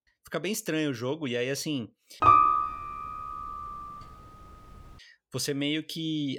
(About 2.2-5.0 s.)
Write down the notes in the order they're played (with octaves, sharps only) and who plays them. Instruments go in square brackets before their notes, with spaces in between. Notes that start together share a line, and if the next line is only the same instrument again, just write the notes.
[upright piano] D6 D#6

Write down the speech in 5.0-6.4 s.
você meio que.